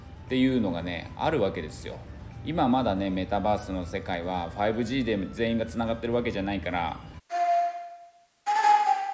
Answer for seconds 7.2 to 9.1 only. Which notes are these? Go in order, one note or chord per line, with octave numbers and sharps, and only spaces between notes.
F5
G#5
A5
G#5
G5